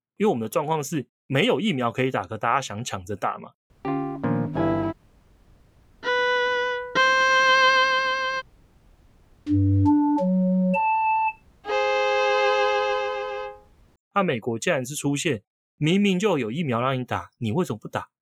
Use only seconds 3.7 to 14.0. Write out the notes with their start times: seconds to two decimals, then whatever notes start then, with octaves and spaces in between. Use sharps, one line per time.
3.85 D3 C#4 F4 G4
4.24 A#2 D#3 F3 B3 D4
4.55 G1 G2 E3 E4 G#5
6.03 B4
6.95 C5
9.48 G2
9.86 D4
10.20 F#3
10.74 A5
11.66 G#4 C5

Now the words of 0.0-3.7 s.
因为我们的状况是没有疫苗可以打，可大家想抢着打嘛。